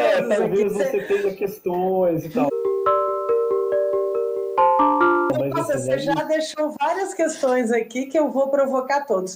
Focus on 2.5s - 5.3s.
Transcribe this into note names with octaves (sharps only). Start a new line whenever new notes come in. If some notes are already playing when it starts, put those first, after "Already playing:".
Already playing: G4 A#4
G4
D5 C6 E6
G4
A#4
G4
D5
G4
A#4
G4
C5 A5 C6
D4 A#5 D6
F4 D6 F6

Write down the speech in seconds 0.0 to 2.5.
É, talvez você tenha questões e tal.